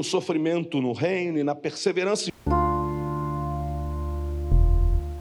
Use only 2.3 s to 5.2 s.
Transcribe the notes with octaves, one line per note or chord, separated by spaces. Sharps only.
D2 D4 F4
E1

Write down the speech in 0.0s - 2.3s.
sofrimento no reino e na perseverança